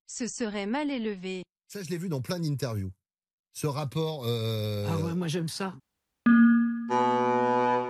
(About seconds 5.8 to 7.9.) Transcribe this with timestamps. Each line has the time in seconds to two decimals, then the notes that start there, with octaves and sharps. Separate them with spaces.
6.26 A#3
6.90 B2